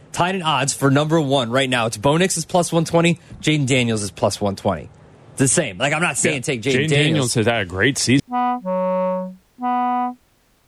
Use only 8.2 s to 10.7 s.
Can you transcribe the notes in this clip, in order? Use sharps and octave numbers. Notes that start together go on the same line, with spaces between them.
B3
F#3
B3